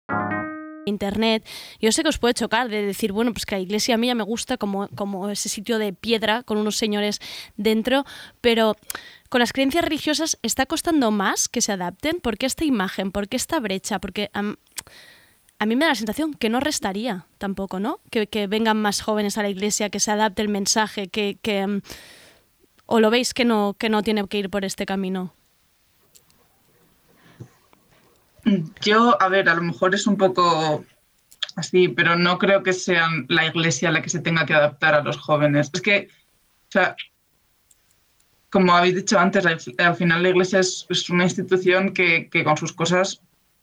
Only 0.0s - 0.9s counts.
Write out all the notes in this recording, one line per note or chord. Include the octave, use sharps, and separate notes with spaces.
G#2 F3 G#3 C#4
D4
D#4